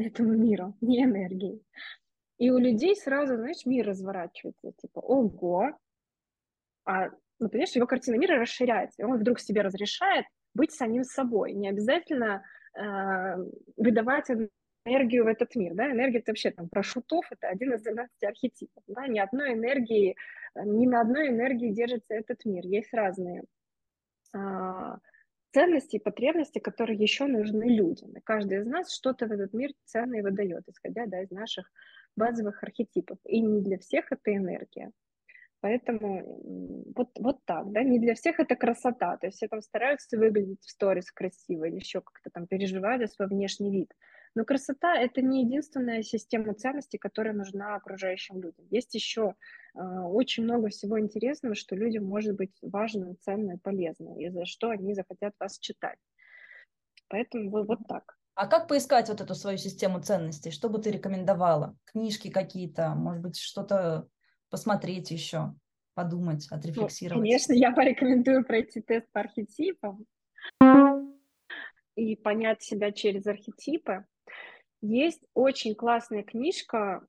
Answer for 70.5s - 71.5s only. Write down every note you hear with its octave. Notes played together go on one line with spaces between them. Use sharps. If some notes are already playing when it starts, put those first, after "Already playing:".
C4
C#4